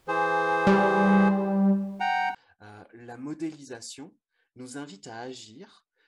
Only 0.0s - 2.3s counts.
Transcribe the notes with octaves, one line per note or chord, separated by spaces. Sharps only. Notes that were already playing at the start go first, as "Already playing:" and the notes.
E3 G#4 C5
G3
F#5 G5 A#5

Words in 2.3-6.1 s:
euh, la modélisation nous invite à agir.